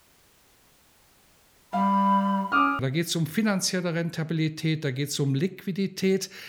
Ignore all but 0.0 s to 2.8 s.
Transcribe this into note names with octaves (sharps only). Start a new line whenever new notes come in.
G3 F5 B5
C#4 D6 D#6 F6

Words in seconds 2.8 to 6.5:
Da geht es um finanzielle Rentabilität, da geht es um Liquidität.